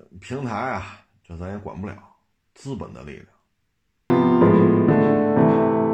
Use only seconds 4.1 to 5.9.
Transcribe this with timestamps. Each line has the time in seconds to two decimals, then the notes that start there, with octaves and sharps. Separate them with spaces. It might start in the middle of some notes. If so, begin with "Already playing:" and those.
Already playing: C3 F3 B3 F4
4.41 A2 F3 G#3 B3
4.88 D3 A3
5.36 C3 E3 A3